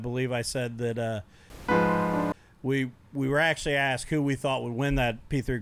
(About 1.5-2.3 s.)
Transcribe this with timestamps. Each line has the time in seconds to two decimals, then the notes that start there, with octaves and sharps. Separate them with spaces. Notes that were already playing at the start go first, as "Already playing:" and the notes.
1.68 G#2 F3 G#3 B4
2.14 D4